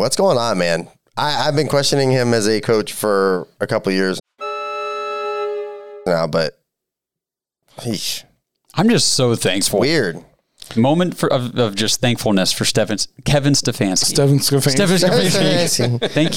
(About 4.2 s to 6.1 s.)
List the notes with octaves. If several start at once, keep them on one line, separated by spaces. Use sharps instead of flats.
G#4 D5 E6